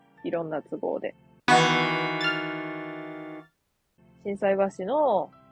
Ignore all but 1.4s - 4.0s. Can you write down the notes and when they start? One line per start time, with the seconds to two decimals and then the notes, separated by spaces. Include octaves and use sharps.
1.48 D#3 E3 B3 F#4
2.21 F6 A6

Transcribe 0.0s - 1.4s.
いろんな都合で。